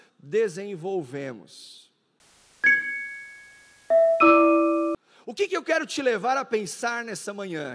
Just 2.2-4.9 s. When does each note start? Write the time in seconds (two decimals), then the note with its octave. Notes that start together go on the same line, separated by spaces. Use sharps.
2.64 G#6 C#7
3.90 E5
4.20 E4 D5 D6 E6 D#7